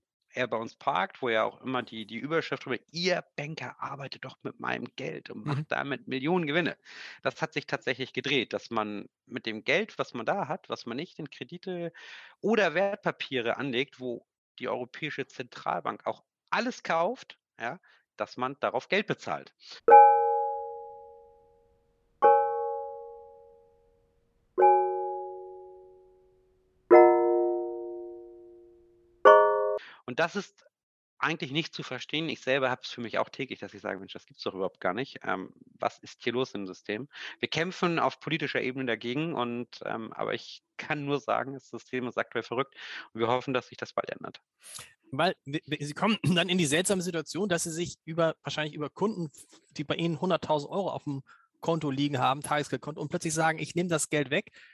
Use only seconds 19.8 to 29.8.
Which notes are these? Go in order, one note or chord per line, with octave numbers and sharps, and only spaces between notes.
A#4 C#5 G#5
A#4 C#5 G#5 C#6
F#4 A#4 C#5 G#5
F4 A#4 D#5 F#5 A#5
G#4 C5 D#5 A#5 C#6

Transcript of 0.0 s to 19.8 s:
er bei uns parkt, wo ja auch immer die, die Überschrift drüber, ihr Banker arbeitet doch mit meinem Geld und macht mhm. damit Millionen Gewinne. Das hat sich tatsächlich gedreht, dass man mit dem Geld, was man da hat, was man nicht in Kredite oder Wertpapiere anlegt, wo die Europäische Zentralbank auch alles kauft, ja, dass man darauf Geld bezahlt.